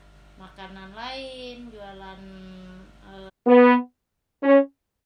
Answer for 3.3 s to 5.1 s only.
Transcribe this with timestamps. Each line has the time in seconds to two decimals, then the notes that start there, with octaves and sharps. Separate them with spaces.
3.47 B3
4.43 C#4